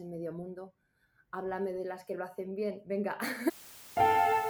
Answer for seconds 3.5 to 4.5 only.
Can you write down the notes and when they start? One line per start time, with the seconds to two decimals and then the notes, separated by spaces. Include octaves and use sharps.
3.97 A4 F5 G5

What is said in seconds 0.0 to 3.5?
en medio mundo, háblame de las que lo hacen bien. Venga,